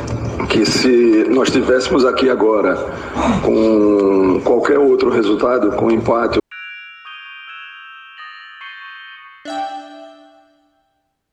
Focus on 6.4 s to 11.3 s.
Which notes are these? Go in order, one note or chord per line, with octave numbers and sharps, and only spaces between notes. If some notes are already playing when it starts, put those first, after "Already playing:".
E6 F#6 G#6 A#6 D7 F7
C#6 D#6 G6 G#6 D#7 G7
E6 F#6 G#6 E7 F7
D#6 A6 A#6 F#7
C#6 G6 C7 C#7 D#7 G7
D4 E5 G5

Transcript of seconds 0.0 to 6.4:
que se nós tivéssemos aqui agora com qualquer outro resultado, com empate